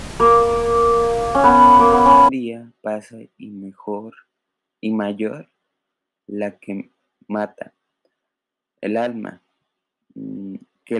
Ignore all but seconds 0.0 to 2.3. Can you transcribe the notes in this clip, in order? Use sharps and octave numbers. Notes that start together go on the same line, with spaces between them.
A#3
C#4
B3
A#3
B3
C#4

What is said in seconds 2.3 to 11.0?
día pasa y mejor y mayor la que mata el alma que